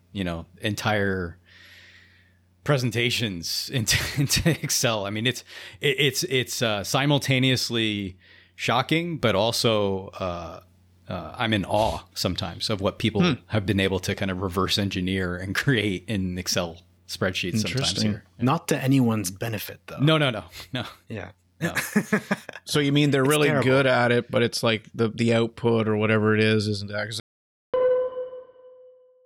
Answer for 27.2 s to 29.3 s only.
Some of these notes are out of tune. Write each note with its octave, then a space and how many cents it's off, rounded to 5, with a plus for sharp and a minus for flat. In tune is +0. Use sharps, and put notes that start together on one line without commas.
B4 +45